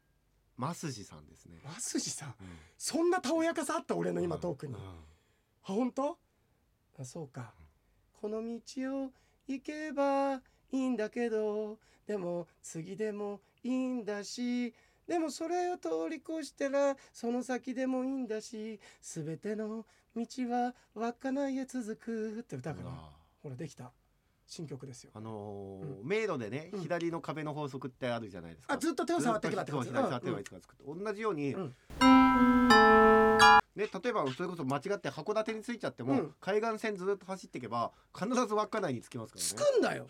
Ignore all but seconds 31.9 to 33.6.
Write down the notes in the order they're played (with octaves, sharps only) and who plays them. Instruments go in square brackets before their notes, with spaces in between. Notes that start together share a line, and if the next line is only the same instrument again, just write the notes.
[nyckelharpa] C4 [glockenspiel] B5 E6 G6 C7
[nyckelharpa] B3
[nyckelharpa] A3 [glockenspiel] G#5 C6 E6 A6
[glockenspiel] G#5 B5 D6 F6 G#6